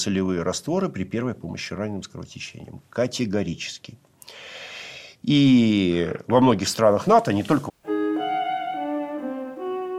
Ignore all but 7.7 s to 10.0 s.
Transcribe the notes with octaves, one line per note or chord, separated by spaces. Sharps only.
D#4 G#4
F5 F#5
D4
C4
F#4